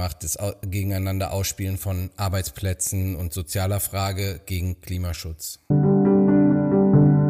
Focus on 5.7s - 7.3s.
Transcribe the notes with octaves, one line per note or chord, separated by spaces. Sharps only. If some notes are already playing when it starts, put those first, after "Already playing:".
Already playing: D3 G3
G3
G3
D4
D4
G3
D3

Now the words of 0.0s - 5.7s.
macht, das Gegeneinander Ausspielen von Arbeitsplätzen und sozialer Frage gegen Klimaschutz?